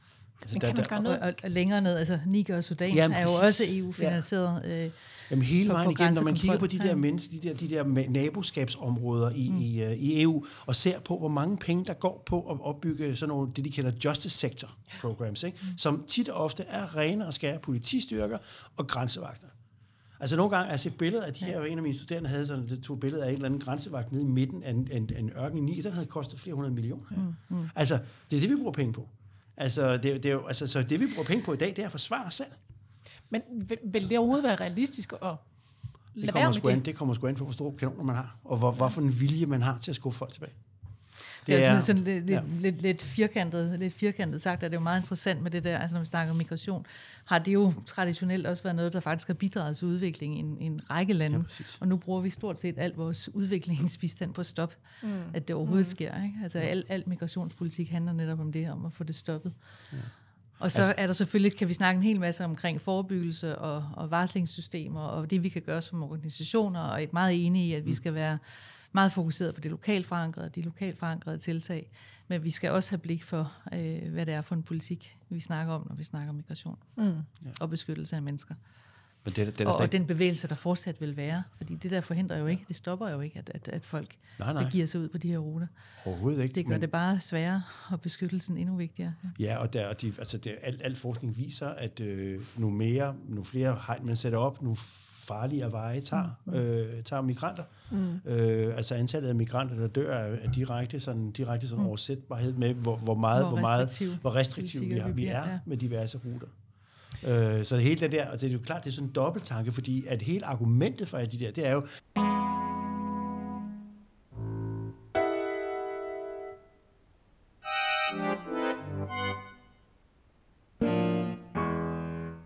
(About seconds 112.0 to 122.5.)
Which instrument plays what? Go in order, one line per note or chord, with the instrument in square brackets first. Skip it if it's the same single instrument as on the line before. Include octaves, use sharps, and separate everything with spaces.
[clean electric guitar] F2 B3 B4 [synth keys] G#3
[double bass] A1
[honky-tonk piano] E4 F#5 [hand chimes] G4 A4 D#5
[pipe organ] D#5 F#5 G5 D#6 E6 F#6
F3 G#3 D4 G4
C4 D#4 E4 A4 B4
G2 D3
G2 B3 F#5 C6
[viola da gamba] A2 F3 [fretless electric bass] A#3 D4
[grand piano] E2 G#3 C#6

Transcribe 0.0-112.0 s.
altså, der, der, og, og længere ned, altså Niger og Sudan jamen, er jo også EU-finansieret. Ja. Øh, Jamen hele vejen igennem, når man kigger på de der mennesker, de der, de der naboskabsområder i, mm. i, uh, i EU, og ser på, hvor mange penge, der går på at opbygge sådan nogle, det de kalder justice sector programs, ikke? Mm. som tit og ofte er rene og skære politistyrker og grænsevagter. Altså nogle gange, altså et billede af de her, en af mine studerende havde sådan, det tog billede af en eller anden grænsevagt nede i midten af en, en, en ørken i Niger, der havde kostet flere hundrede millioner. Mm. Mm. Altså, det er det, vi bruger penge på. Altså, det, det er jo, altså, så det, vi bruger penge på i dag, det er at forsvare os selv. Men vil, vil det overhovedet være realistisk at det kommer, sgu an, det kommer sgu an på, hvor store kanoner man har, og hvor, hvorfor en vilje man har til at skubbe folk tilbage. Det er, det er sådan, sådan lidt, ja. lidt, lidt, lidt, firkantet, lidt firkantet sagt, at det er jo meget interessant med det der, altså når vi snakker om migration, har det jo traditionelt også været noget, der faktisk har bidraget til udvikling i en, en række lande. Ja, og nu bruger vi stort set alt vores udviklingsbistand på at stoppe, mm. at det overhovedet mm. sker. Ikke? Altså al, al migrationspolitik handler netop om det, om at få det stoppet. Ja. Og så altså, er der selvfølgelig, kan vi snakke en hel masse omkring forebyggelse og, og varslingssystemer, og det vi kan gøre som organisationer, og er meget enige i, at vi mm. skal være meget fokuseret på det lokalt forankrede, de lokalt forankrede tiltag, men vi skal også have blik for, øh, hvad det er for en politik, vi snakker om, når vi snakker om migration mm. og beskyttelse af mennesker. Men det, det og, og den bevægelse, der fortsat vil være. Fordi det der forhindrer jo ikke, det stopper jo ikke, at, at, at folk nej, nej. giver sig ud på de her ruter. Overhovedet ikke. Det gør men... det bare sværere, og beskyttelsen endnu vigtigere. Ja, ja og, der, og de, altså det, al, al forskning viser, at øh, nu mere, nu flere hegn man sætter op, nu farligere veje tager, mm. øh, tager migranter. Mm. Øh, altså antallet af migranter, der dør, er direkte sådan, direkte sådan mm. oversætbarhed med, hvor, hvor meget, hvor, hvor meget, hvor restriktiv vi, vi er ja. med diverse ruter. Øh, så hele det der, og det er jo klart, det er sådan en dobbelttanke, fordi at hele argumentet for de der, det er jo,